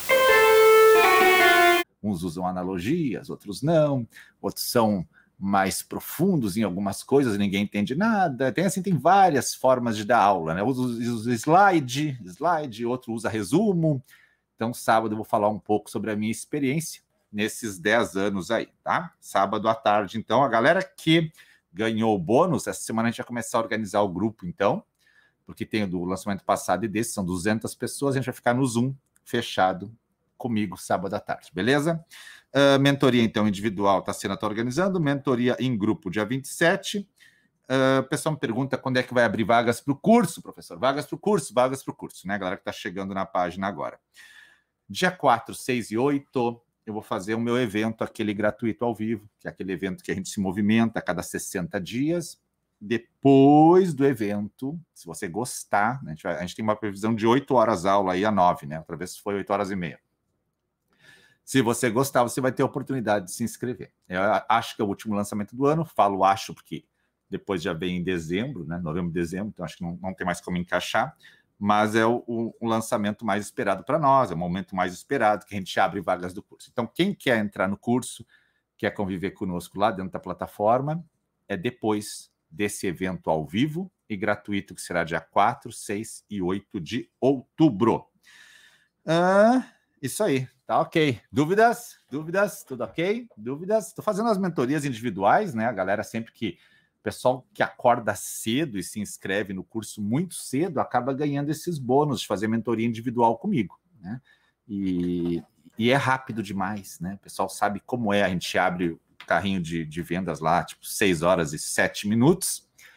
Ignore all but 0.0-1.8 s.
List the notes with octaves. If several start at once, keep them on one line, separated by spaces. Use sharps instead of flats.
C5
A4
F4
F#4
F#4
F4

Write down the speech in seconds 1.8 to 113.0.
Uns usam analogias, outros não. Outros são mais profundos em algumas coisas, ninguém entende nada. Tem assim, tem várias formas de dar aula, né? Usa slide, slide, outro usa resumo. Então, sábado eu vou falar um pouco sobre a minha experiência nesses 10 anos aí, tá? Sábado à tarde, então, a galera que ganhou o bônus, essa semana a gente vai começar a organizar o grupo, então, porque tem o do lançamento passado e desse, são 200 pessoas, a gente vai ficar no Zoom fechado comigo sábado à tarde, beleza? Uh, mentoria, então, individual, tá sendo tá organizando, mentoria em grupo, dia 27. Uh, o pessoal me pergunta quando é que vai abrir vagas para o curso, professor. Vagas para o curso, vagas para o curso, né? Galera que está chegando na página agora. Dia 4, 6 e 8, eu vou fazer o meu evento, aquele gratuito ao vivo, que é aquele evento que a gente se movimenta a cada 60 dias. Depois do evento, se você gostar, né, a, gente vai, a, gente tem uma previsão de 8 horas aula aí a 9, né? Outra vez foi 8 horas e meia. Se você gostar, você vai ter a oportunidade de se inscrever. Eu acho que é o último lançamento do ano, falo acho porque depois já vem em dezembro, né? Novembro, dezembro, então acho que não, não tem mais como encaixar mas é o, o lançamento mais esperado para nós, é o momento mais esperado que a gente abre vagas do curso. Então, quem quer entrar no curso, quer conviver conosco lá dentro da plataforma, é depois desse evento ao vivo e gratuito, que será dia 4, 6 e 8 de outubro. Ah, isso aí, tá ok. Dúvidas? Dúvidas? Tudo ok? Dúvidas? Estou fazendo as mentorias individuais, né? A galera sempre que pessoal que acorda cedo e se inscreve no curso muito cedo acaba ganhando esses bônus de fazer mentoria individual comigo, né? E, e é rápido demais, né? O pessoal sabe como é, a gente abre o carrinho de, de vendas lá, tipo, 6 horas e 7 minutos,